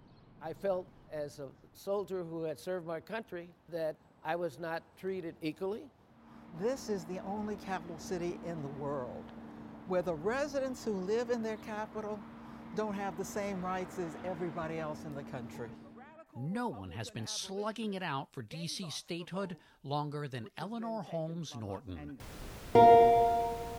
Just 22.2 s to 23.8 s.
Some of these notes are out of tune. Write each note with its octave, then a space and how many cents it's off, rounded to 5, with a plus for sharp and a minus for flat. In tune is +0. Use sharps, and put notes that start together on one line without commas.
A#4 +0 F5 +0